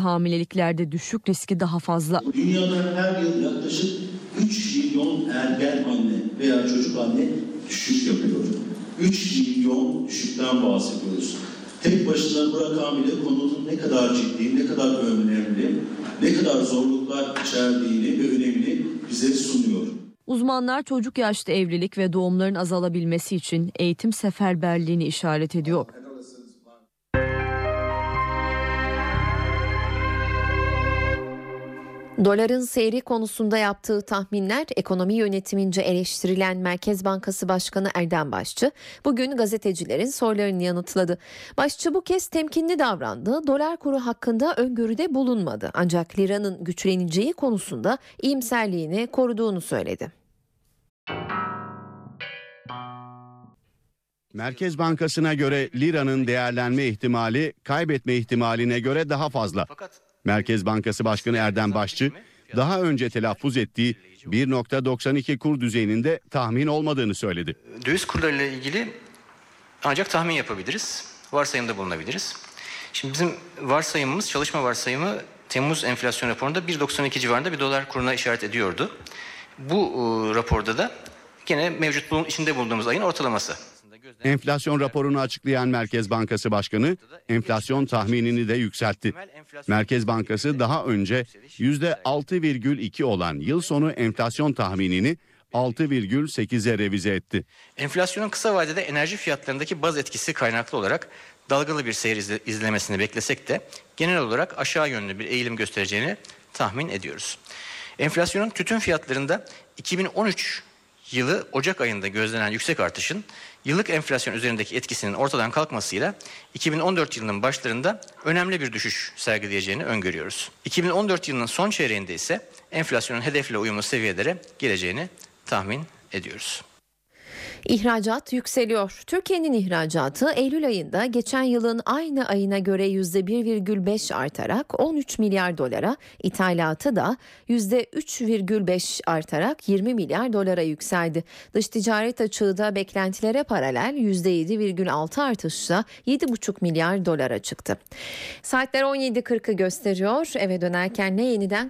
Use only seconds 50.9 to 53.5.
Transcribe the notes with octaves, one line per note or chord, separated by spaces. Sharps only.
G#1 F2 D#3 G4 F#5 A5
G#2 C#3 F#3 A#3 G4
B4 C#5 D5 G5
B2 G5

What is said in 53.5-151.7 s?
Merkez Bankası'na göre liranın değerlenme ihtimali kaybetme ihtimaline göre daha fazla. Merkez Bankası Başkanı Erdem Başçı daha önce telaffuz ettiği 1.92 kur düzeyinde tahmin olmadığını söyledi. Döviz kurlarıyla ilgili ancak tahmin yapabiliriz. Varsayımda bulunabiliriz. Şimdi bizim varsayımımız, çalışma varsayımı Temmuz enflasyon raporunda 1.92 civarında bir dolar kuruna işaret ediyordu. Bu e, raporda da gene mevcut bulun, içinde bulunduğumuz ayın ortalaması. Enflasyon raporunu açıklayan Merkez Bankası Başkanı enflasyon tahminini de yükseltti. Merkez Bankası daha önce %6,2 olan yıl sonu enflasyon tahminini 6,8'e revize etti. Enflasyonun kısa vadede enerji fiyatlarındaki baz etkisi kaynaklı olarak dalgalı bir seyir izle, izlemesini beklesek de genel olarak aşağı yönlü bir eğilim göstereceğini tahmin ediyoruz. Enflasyonun tütün fiyatlarında 2013 yılı Ocak ayında gözlenen yüksek artışın yıllık enflasyon üzerindeki etkisinin ortadan kalkmasıyla 2014 yılının başlarında önemli bir düşüş sergileyeceğini öngörüyoruz. 2014 yılının son çeyreğinde ise enflasyonun hedefle uyumlu seviyelere geleceğini tahmin ediyoruz. İhracat yükseliyor. Türkiye'nin ihracatı Eylül ayında geçen yılın aynı ayına göre %1,5 artarak 13 milyar dolara, ithalatı da %3,5 artarak 20 milyar dolara yükseldi. Dış ticaret açığı da beklentilere paralel %7,6 artışla 7,5 milyar dolara çıktı. Saatler 17.40'ı gösteriyor. Eve dönerken ne yeniden